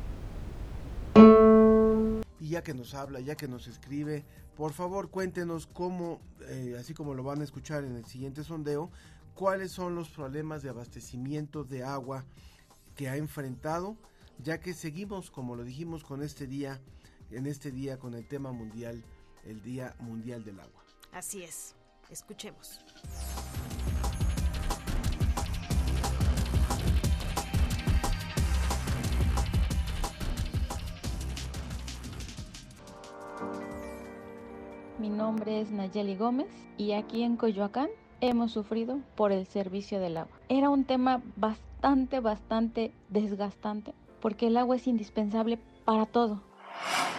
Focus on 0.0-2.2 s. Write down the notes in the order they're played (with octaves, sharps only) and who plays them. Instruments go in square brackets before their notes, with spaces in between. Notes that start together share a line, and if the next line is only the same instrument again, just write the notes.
[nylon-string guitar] A3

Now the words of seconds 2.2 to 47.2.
y ya que nos habla, ya que nos escribe, por favor cuéntenos cómo, eh, así como lo van a escuchar en el siguiente sondeo, cuáles son los problemas de abastecimiento de agua que ha enfrentado, ya que seguimos, como lo dijimos, con este día, en este día con el tema mundial, el Día Mundial del Agua. Así es. Escuchemos. Mi nombre es Nayeli Gómez y aquí en Coyoacán hemos sufrido por el servicio del agua. Era un tema bastante, bastante desgastante porque el agua es indispensable para todo.